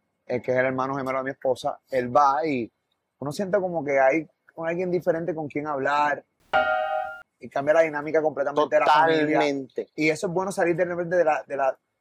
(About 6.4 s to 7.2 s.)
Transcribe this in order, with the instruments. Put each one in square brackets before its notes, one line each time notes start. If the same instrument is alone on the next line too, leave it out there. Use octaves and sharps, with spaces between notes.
[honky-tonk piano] D#5 F#5 G5 F6